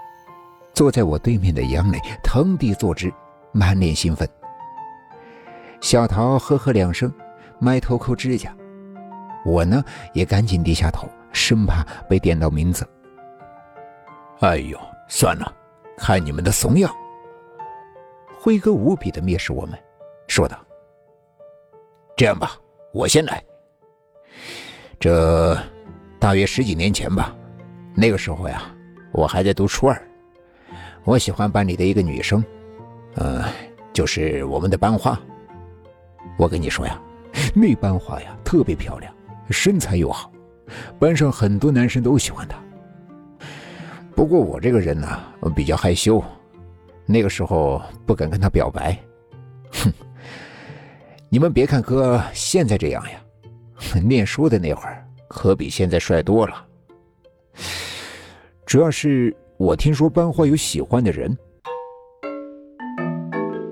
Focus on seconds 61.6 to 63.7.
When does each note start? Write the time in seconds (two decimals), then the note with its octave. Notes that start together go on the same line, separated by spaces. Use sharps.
61.65 B4 G5 A#5 C6
62.23 D4 G#4 C#5 D#5
62.80 B3
62.98 E3 F3 B3 F4 D#5 E5
63.32 A3 C4 D#4 G4 B4 E5
63.50 F#4 A4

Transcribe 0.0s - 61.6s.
坐在我对面的杨磊腾地坐直，满脸兴奋。小桃呵呵两声，埋头抠指甲。我呢，也赶紧低下头，生怕被点到名字。哎呦，算了，看你们的怂样。辉哥无比的蔑视我们，说道：“这样吧，我先来。这大约十几年前吧，那个时候呀，我还在读初二。我喜欢班里的一个女生，嗯，就是我们的班花。我跟你说呀，那班花呀特别漂亮，身材又好，班上很多男生都喜欢她。”不过我这个人呢，比较害羞，那个时候不敢跟他表白。哼，你们别看哥现在这样呀，念书的那会儿可比现在帅多了。主要是我听说班花有喜欢的人，